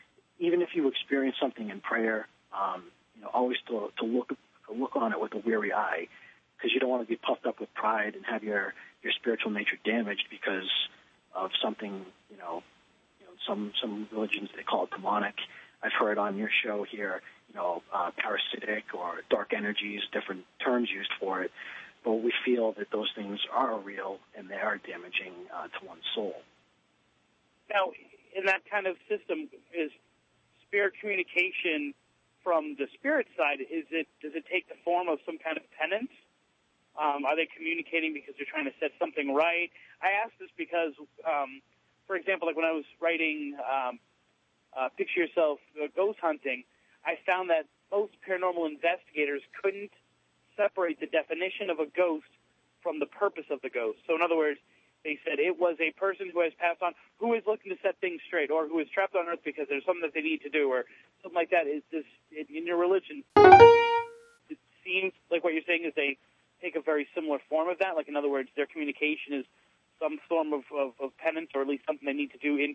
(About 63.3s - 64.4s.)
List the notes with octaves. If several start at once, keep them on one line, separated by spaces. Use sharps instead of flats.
G#4
F#4
G5
A#4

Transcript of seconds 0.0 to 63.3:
even if you experience something in prayer, um, you know, always to, to look to look on it with a weary eye, because you don't want to be puffed up with pride and have your your spiritual nature damaged because of something, you know, you know, some some religions they call it demonic. I've heard on your show here, you know, uh, parasitic or dark energies, different terms used for it. But we feel that those things are real and they are damaging uh, to one's soul. Now, in that kind of system, is spirit communication from the spirit side? Is it does it take the form of some kind of penance? Um, are they communicating because they're trying to set something right? I ask this because, um, for example, like when I was writing um, uh, "Picture Yourself uh, Ghost Hunting," I found that most paranormal investigators couldn't separate the definition of a ghost from the purpose of the ghost. So, in other words, they said it was a person who has passed on who is looking to set things straight, or who is trapped on Earth because there's something that they need to do, or something like that. Is this in your religion?